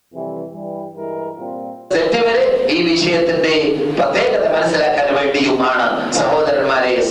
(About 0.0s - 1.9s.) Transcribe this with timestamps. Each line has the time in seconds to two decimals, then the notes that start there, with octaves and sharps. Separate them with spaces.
0.11 F2 C3 E3 G3
0.53 G2 E3 G3
0.95 G2 E3 G#3 E4 A#4
1.38 A#2 G3 C4 F4